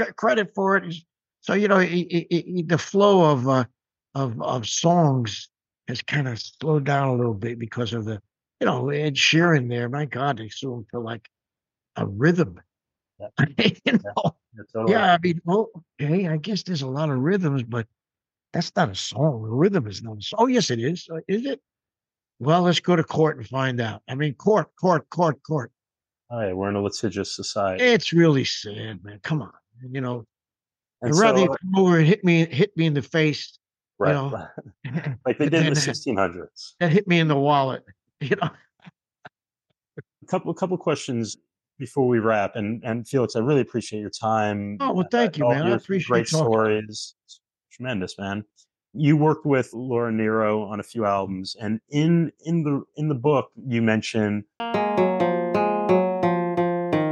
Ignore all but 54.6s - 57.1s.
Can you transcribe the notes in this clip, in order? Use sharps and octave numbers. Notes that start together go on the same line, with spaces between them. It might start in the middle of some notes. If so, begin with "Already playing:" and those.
Already playing: A#3
G#3
F#3
F3
G#3
F#3
F3
F3
D#3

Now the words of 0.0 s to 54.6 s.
credit for it. It's, so you know, it, it, it, the flow of uh, of of songs has kind of slowed down a little bit because of the, you know, Ed Sheeran there. My God, they sue him for like a rhythm. Yeah. you know? yeah, yeah, I mean, okay, I guess there's a lot of rhythms, but that's not a song. A rhythm is not a song. Oh, yes, it is. Uh, is it? Well, let's go to court and find out. I mean, court, court, court, court. Oh, yeah, we're in a litigious society. It's really sad, man. Come on. You know, and I'd rather so, come over and hit me hit me in the face, right? You know, like they did in the 1600s. That hit me in the wallet, you know. a couple a couple questions before we wrap, and and Felix, I really appreciate your time. Oh well, thank you, man. I appreciate great stories. tremendous, man. You worked with Laura Nyro on a few albums, and in in the in the book you mention